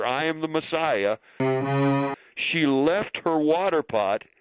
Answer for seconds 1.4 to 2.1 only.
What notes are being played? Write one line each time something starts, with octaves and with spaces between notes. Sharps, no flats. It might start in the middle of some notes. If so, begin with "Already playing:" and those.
Already playing: C3
C#3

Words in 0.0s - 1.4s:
I am the Messiah."